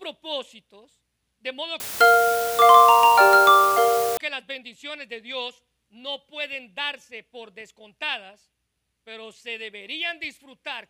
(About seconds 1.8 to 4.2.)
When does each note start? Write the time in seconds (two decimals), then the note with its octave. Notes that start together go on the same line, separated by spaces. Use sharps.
2.00 A#4 F5 F6
2.59 A#4 F5 D6
2.69 C6
2.74 D6
2.88 A#5
3.03 A#5
3.17 G4 D5 G5 F6
3.33 F6
3.47 D6
3.76 A#4 F5